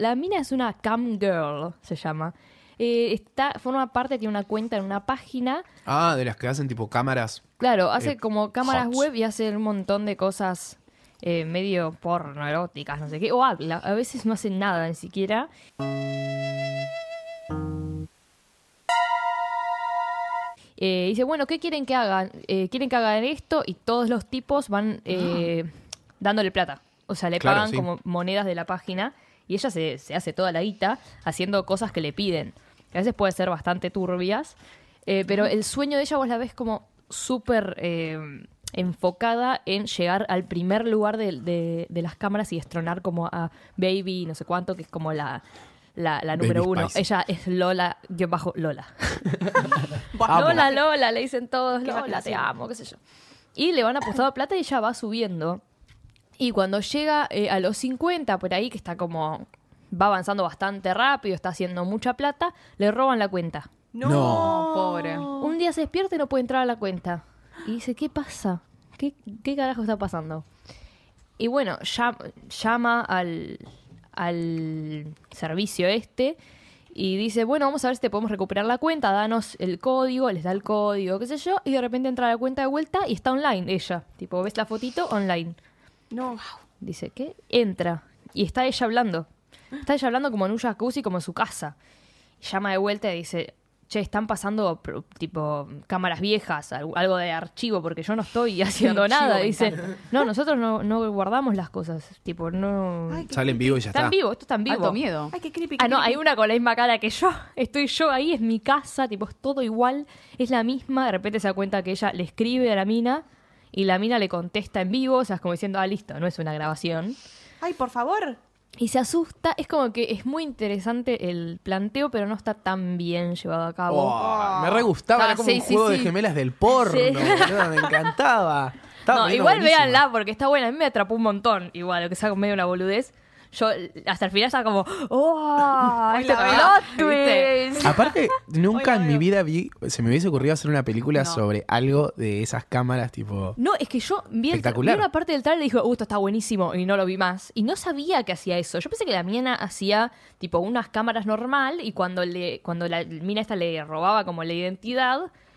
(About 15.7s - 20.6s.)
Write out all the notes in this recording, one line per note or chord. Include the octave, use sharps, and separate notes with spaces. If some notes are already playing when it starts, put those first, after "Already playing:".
C#3 E5
F2 D#3
F5 A#5 B5